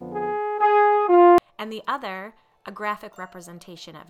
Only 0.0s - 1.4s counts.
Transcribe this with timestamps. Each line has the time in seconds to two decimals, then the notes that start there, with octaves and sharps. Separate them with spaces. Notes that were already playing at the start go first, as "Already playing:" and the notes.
Already playing: F2 D3 F3 B3
0.12 G#4
0.59 G#4
1.08 F4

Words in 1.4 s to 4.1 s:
and the other, a graphic representation of